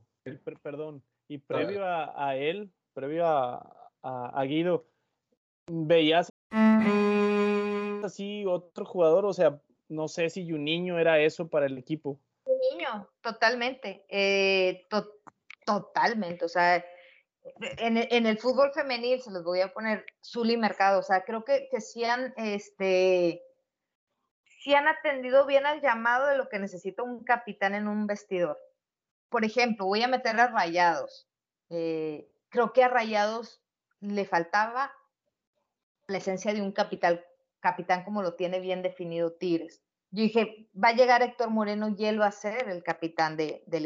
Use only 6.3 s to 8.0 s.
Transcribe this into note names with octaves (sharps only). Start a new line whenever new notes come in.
A3
G#3